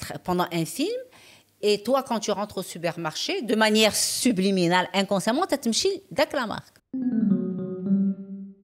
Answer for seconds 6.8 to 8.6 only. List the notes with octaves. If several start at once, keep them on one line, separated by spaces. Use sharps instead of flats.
C4
B3
A3
G3
F#3
F#3
G3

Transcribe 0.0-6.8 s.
pendant un film. Et toi, quand tu rentres au supermarché, de manière subliminale, inconsciemment, tu as la marque.